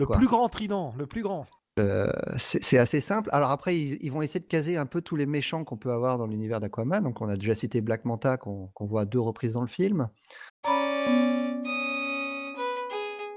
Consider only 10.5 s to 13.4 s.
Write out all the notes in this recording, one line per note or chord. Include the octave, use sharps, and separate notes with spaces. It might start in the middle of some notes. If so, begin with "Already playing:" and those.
C#4 D5 A#5 B5
B3
C#4 D#6
B4
G#4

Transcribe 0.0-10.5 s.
Le quoi. plus grand trident, le plus grand. C'est c'est assez simple. Alors après, ils, vont essayer de caser un peu tous les méchants qu'on peut avoir dans l'univers d'Aquaman. Donc on a déjà cité Black Manta qu'on voit à deux reprises dans le film.